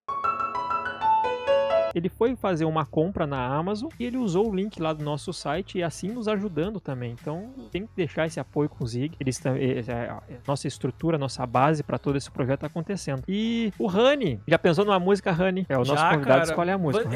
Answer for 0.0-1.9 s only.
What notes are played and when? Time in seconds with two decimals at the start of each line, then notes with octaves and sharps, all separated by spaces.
0.08 C#6
0.24 E6
0.40 E6
0.55 B5
0.70 E6
0.85 F#6
1.01 A5
1.24 B4
1.47 C#5
1.70 E5